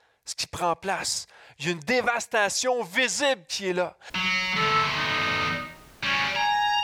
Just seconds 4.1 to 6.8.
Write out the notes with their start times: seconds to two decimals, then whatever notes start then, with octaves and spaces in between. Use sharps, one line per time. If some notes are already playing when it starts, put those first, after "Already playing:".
4.15 F#3
4.57 E2 D3 A4
4.95 D#4
6.03 C#3 G3 C#4
6.36 G#5 A#5